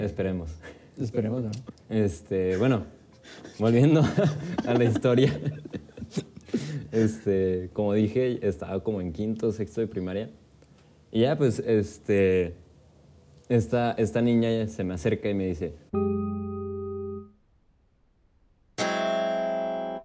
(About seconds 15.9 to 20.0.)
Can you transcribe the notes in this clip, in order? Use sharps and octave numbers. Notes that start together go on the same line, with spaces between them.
F#2 G#3 G4 D#6
F#3 G#3 C4 E4